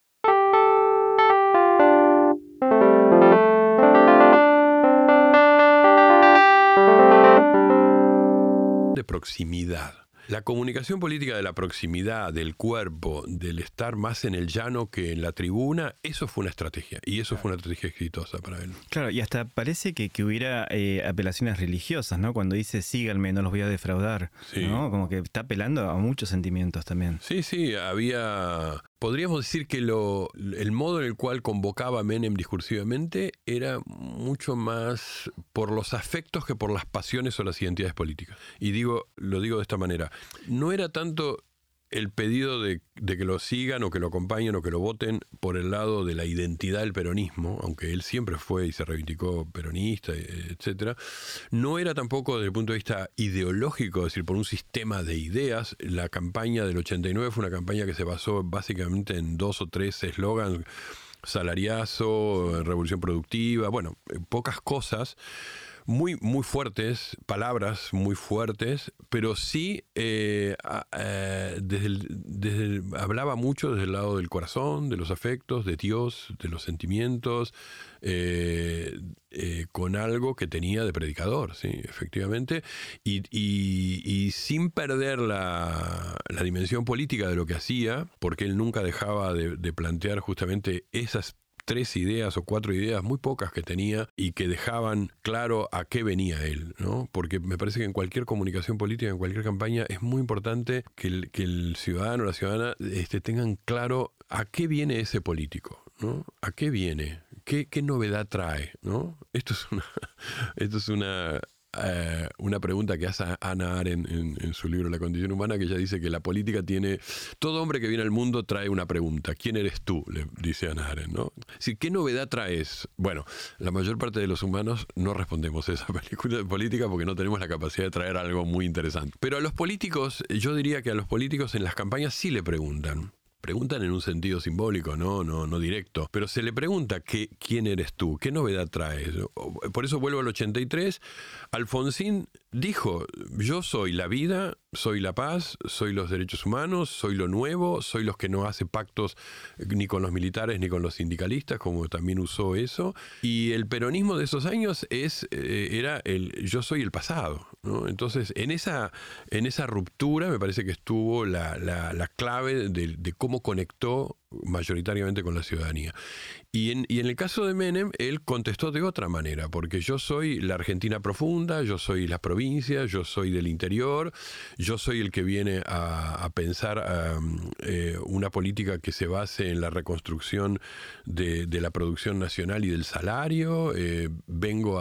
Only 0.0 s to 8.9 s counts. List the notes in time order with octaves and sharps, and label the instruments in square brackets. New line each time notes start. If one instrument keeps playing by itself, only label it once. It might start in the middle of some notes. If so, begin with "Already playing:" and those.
[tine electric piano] A4
G4
A4
A4
G4
F4
D4
C4
A3
G3
F3
G3
A3
C4
D4
G4
F4
D4
D4
C4
D4
D4
D4
G4
G4
F4
G4
G4
G3
A3
C4
A3
C4
D4
G3
C4